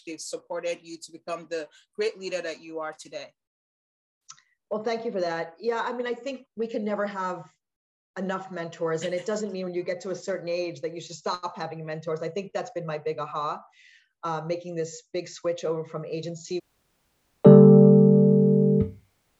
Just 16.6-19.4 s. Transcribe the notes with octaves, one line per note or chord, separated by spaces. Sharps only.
D3 G3 A#3 G4 A4 D5